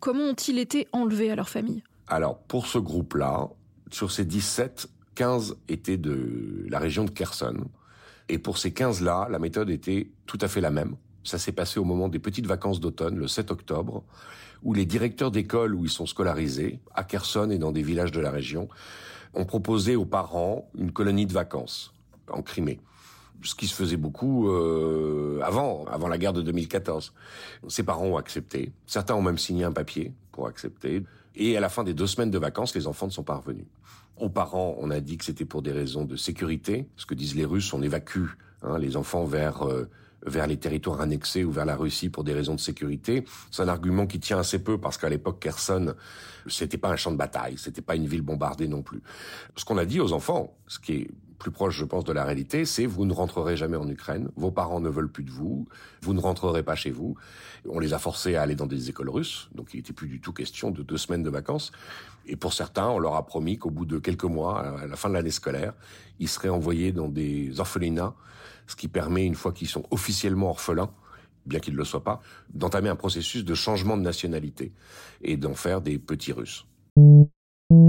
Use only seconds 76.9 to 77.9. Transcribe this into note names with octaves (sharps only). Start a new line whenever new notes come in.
D3
E3